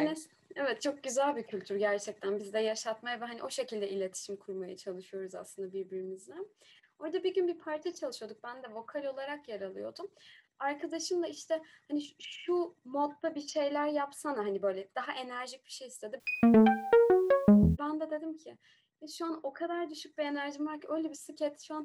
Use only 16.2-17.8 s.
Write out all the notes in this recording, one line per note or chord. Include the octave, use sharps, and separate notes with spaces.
D#7
A#3
A3
G5
A#4
F#4
C#5
G#3
E2